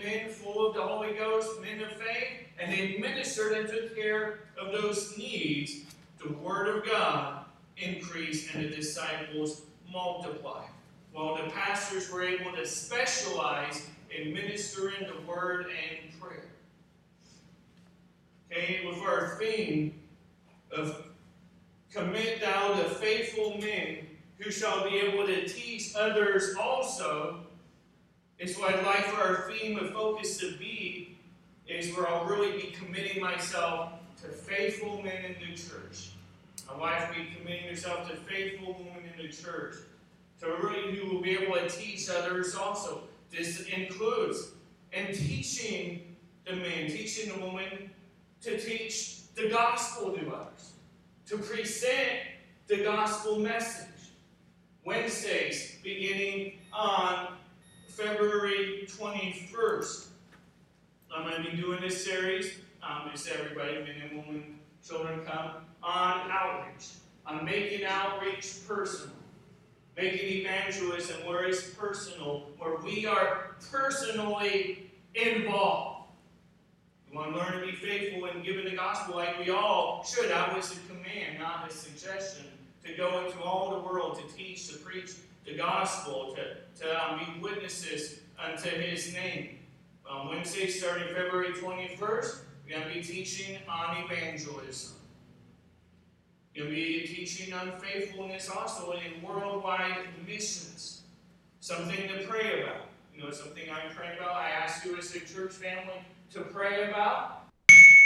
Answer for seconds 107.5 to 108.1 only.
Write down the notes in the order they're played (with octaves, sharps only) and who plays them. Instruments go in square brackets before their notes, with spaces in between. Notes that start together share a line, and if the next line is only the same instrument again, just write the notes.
[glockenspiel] C#7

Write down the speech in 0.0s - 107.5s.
men full of the Holy Ghost, men of faith, and they ministered and took care of those needs, the Word of God increased and the disciples multiplied. While the pastors were able to specialize in ministering the Word and prayer. Okay, with our theme of commit thou the faithful men who shall be able to teach others also, is what I'd like for our theme of focus to be, is where I'll really be committing myself to faithful men in the church. My wife be committing herself to faithful women in the church. To really who will be able to teach others also. This includes and teaching the man, teaching the woman to teach the gospel to others, to present the gospel message. Wednesdays beginning on February 21st. I'm going to be doing this series. Um, it's everybody, men and women, children come, on outreach, on making outreach personal. Making evangelism where it's personal, where we are personally involved. We want to learn to be faithful in giving the gospel like we all should. That was a command, not a suggestion to go into all the world to teach, to preach the gospel, to, to um, be witnesses unto his name. Um, Wednesday, starting February 21st, we're going to be teaching on evangelism. You'll be teaching on faithfulness also in worldwide missions. Something to pray about. You know, something I'm praying about. I ask you as a church family to pray about.